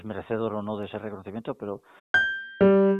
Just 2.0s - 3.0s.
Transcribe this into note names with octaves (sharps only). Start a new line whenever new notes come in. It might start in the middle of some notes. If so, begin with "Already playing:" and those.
G6
G3